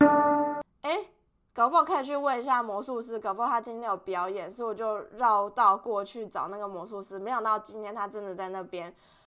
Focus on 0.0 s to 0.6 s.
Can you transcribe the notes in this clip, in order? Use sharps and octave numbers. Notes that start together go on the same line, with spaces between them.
D4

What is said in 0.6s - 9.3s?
哎。搞不好可以去问一下魔术师，搞不好他今天有表演，所以我就绕道过去找那个魔术师。没想到今天他真的在那边。